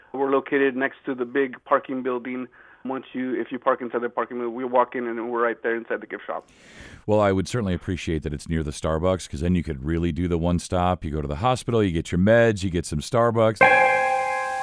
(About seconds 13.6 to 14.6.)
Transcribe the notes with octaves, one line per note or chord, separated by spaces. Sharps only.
C5 G5 G#5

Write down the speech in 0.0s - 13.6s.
We're located next to the big parking building. Once you, if you park inside the parking lot, we walk in and we're right there inside the gift shop. Well, I would certainly appreciate that it's near the Starbucks because then you could really do the one stop. You go to the hospital, you get your meds, you get some Starbucks.